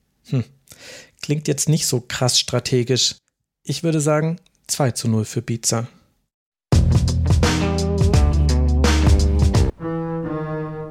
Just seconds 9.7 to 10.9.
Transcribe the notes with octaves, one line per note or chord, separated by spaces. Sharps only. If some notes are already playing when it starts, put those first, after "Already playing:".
E3
D#3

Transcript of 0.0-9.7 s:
Hm. Klingt jetzt nicht so krass strategisch. Ich würde sagen 2 zu 0 für Pizza.